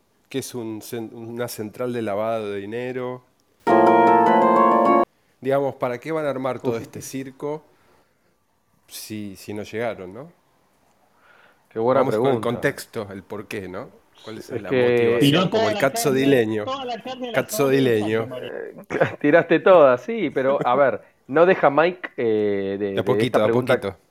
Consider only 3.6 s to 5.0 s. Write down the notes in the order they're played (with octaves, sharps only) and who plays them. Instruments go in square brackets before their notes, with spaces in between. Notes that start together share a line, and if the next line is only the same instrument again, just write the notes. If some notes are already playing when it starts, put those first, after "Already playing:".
[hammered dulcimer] A2 F3 A#3 A#4
A#4
A4
A2 F3 A#3 B4
C5
C#5
D5
F3 A#3 C#4 C#5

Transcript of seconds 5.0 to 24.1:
Digamos, ¿para qué van a armar todo este circo si, si no llegaron, no? Qué buena Vamos pregunta. Con el contexto, el por qué, ¿no? ¿Cuál es, la motivación? Como el cazzo dileño. Cazzo dileño. Tiraste todas, sí, pero a ver, no deja Mike eh, de, de, poquito, de poquito.